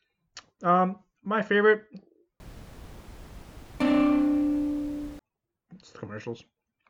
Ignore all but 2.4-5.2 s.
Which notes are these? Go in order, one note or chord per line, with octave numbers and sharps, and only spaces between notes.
C4 D4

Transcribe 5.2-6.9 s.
it's the commercials.